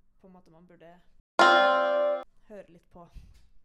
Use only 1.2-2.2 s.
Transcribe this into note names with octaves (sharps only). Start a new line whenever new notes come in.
C4 F4 D5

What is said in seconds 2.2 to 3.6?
høre litt på